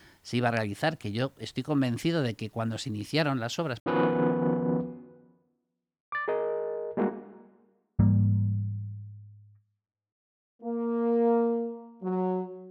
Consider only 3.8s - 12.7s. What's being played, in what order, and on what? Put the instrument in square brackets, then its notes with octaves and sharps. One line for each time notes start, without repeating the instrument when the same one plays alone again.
[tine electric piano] D#3 F3 B3 C#4 F#4 B4
[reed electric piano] D6 A6
G#4 A#4 D#5
G3 G#3 A#3 D4 F#4
[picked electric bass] G#2 E3 G3 A#3
[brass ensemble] A#3
F#3